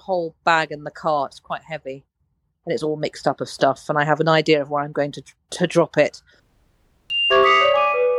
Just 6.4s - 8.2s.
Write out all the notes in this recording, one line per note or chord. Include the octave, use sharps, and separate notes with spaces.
F7
G4 C5 E5 C#6 D6 G#6
D6 D#6 B6 C#7 F7
C#5 D5
G#5 D6 D#7
B4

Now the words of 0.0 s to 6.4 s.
whole bag in the car. It's quite heavy, and it's all mixed up of stuff. And I have an idea of where I'm going to to drop it,